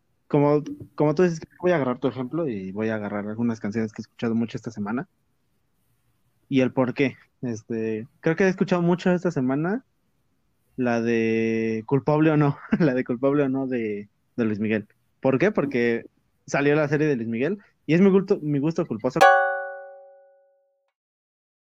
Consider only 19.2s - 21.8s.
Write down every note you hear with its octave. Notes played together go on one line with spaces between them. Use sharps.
G4 C#5 F#5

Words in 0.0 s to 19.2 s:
Como, como tú dices, voy a agarrar tu ejemplo y voy a agarrar algunas canciones que he escuchado mucho esta semana y el por qué. Este, creo que he escuchado mucho esta semana la de culpable o no, la de culpable o no de, de Luis Miguel. ¿Por qué? Porque salió la serie de Luis Miguel y es mi gusto, mi gusto culposo.